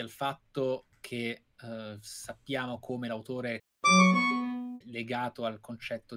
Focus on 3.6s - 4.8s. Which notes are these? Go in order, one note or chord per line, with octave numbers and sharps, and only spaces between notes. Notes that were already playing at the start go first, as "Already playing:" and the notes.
F#3 D6
C#6
B3 C#6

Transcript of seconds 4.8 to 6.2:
è legato al concetto